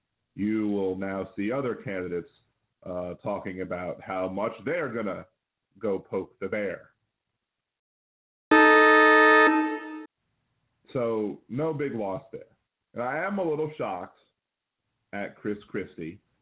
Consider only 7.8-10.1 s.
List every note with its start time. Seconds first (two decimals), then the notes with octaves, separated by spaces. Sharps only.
8.51 D#4 A4